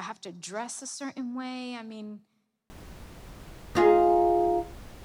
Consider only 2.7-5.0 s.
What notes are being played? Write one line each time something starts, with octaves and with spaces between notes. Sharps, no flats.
D#4 F4 G#4